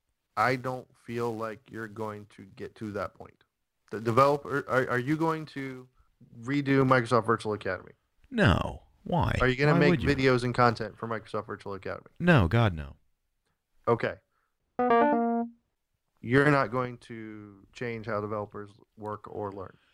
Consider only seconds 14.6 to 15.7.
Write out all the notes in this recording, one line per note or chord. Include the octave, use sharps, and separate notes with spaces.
B3
A#3
D4
A#3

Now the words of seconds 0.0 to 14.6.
I don't feel like you're going to get to that point. The developer, are, are you going to redo Microsoft Virtual Academy? No, why? Are you going to make videos and content for Microsoft Virtual Academy? No, God no. Okay.